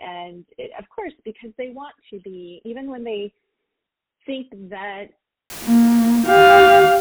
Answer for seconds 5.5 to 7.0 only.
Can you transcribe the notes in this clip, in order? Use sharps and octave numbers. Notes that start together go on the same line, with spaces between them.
A#3
G4 F5